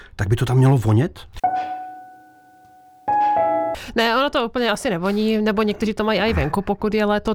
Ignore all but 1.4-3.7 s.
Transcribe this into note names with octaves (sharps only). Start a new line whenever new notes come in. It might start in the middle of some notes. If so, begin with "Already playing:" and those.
F#5
G#5
E5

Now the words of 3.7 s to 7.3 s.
Ne, ono to úplně asi nevoní, nebo někteří to mají i venku, pokud je léto,